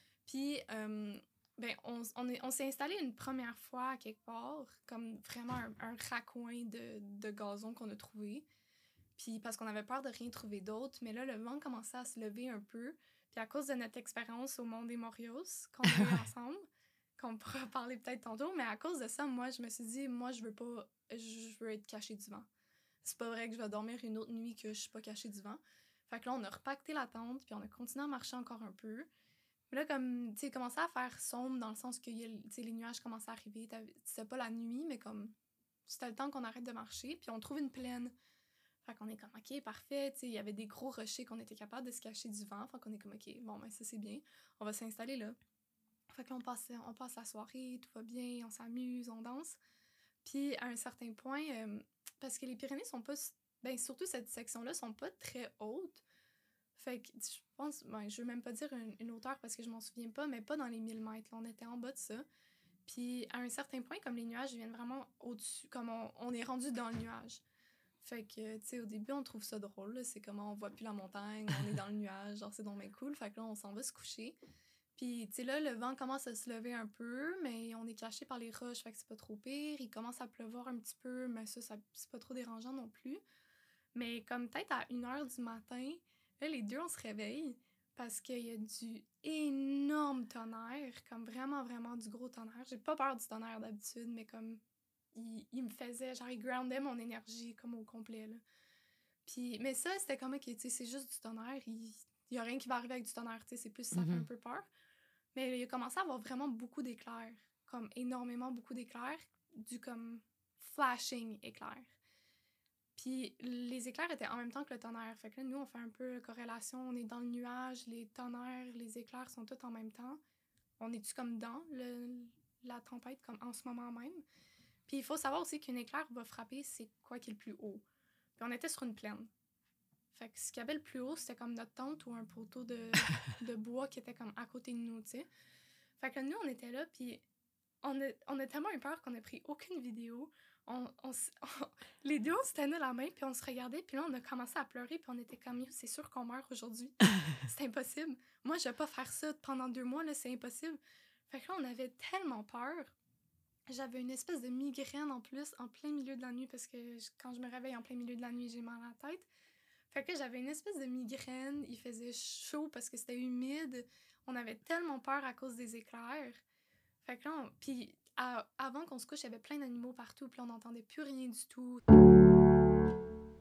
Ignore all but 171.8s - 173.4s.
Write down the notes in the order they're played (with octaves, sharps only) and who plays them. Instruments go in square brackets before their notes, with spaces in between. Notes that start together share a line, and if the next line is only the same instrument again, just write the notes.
[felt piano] D2 F#3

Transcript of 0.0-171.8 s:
Puis, euh, ben, on, on, est- on s'est installé une première fois à quelque part, comme vraiment un, un de, de gazon qu'on a trouvé. Puis parce qu'on avait peur de rien trouver d'autre, mais là, le vent commençait à se lever un peu. Puis à cause de notre expérience au Mont des Morios qu'on a eu ensemble, qu'on pourra parler peut-être tantôt, mais à cause de ça, moi, je me suis dit, moi, je veux pas, je veux être cachée du vent. C'est pas vrai que je vais dormir une autre nuit que je suis pas cachée du vent. Fait que là, on a repacté la tente, puis on a continué à marcher encore un peu. Mais là, comme, tu sais, commençait à faire sombre dans le sens que les nuages commençaient à arriver. C'était pas la nuit, mais comme, c'était le temps qu'on arrête de marcher, puis on trouve une plaine. Fait qu'on est comme, OK, parfait. Il y avait des gros rochers qu'on était capable de se cacher du vent. Fait qu'on est comme, OK, bon, ben ça, c'est bien. On va s'installer là. Fait que là, on passe, la soirée, tout va bien, on s'amuse, on danse. Puis à un certain point, euh, parce que les Pyrénées sont pas, ben surtout cette section-là, sont pas très hautes. Fait que je pense, ben, je veux même pas dire une, hauteur parce que je m'en souviens pas, mais pas dans les 1000 mètres. on était en bas de ça. Puis à un certain point, comme les nuages viennent vraiment au-dessus, comme on est rendu dans le nuage. Fait que, tu sais, au début, on trouve ça drôle. C'est comme on voit plus la montagne, on est dans le nuage, genre c'est donc bien cool. Fait que là, on s'en va se coucher. Puis, tu sais, là, le vent commence à se lever un peu, mais on est caché par les roches, fait que c'est pas trop pire. Il commence à pleuvoir un petit peu, mais ça, ça c'est pas trop dérangeant non plus. Mais comme peut-être à 1h du matin, là, les deux, on se réveille parce qu'il y a du énorme tonnerre, comme vraiment, vraiment du gros tonnerre. J'ai pas peur du tonnerre d'habitude, mais comme il, il me faisait, genre, il groundait mon énergie comme au complet, là. Puis, mais ça, c'était comme, ok, tu sais, c'est juste du tonnerre, il, il y a rien qui va arriver avec du tonnerre, tu sais, c'est plus, ça fait Mhm. un peu peur. Mais il a commencé à avoir vraiment beaucoup d'éclairs, comme énormément beaucoup d'éclairs, du comme flashing éclairs. Puis les éclairs étaient en même temps que le tonnerre. Fait que là, nous, on fait un peu corrélation. On est dans le nuage, les tonnerres, les éclairs sont tous en même temps. On est-tu comme dans le, la tempête, comme en ce moment même? Puis il faut savoir aussi qu'une éclair va frapper, c'est quoi qui est le plus haut. Puis on était sur une plaine. Fait que ce qu'il y avait le plus haut, c'était comme notre tente ou un poteau de, de bois qui était comme à côté de nous, tu sais. Fait que nous, on était là, puis on a, on a tellement eu peur qu'on a pris aucune vidéo. On, on les deux, on se tenait la main, puis on se regardait, puis là, on a commencé à pleurer, puis on était comme, c'est sûr qu'on meurt aujourd'hui. c'est impossible. Moi, je vais pas faire ça pendant deux mois, là, c'est impossible. Fait que là, on avait tellement peur. J'avais une espèce de migraine en plus, en plein milieu de la nuit, parce que je- quand je me réveille en plein milieu de la nuit, j'ai mal à la tête. Fait que j'avais une espèce de migraine, il faisait chaud parce que c'était humide. On avait tellement peur à cause des éclairs. Fait que là, on- puis à- avant qu'on se couche, il y avait plein d'animaux partout, puis on n'entendait plus rien du tout.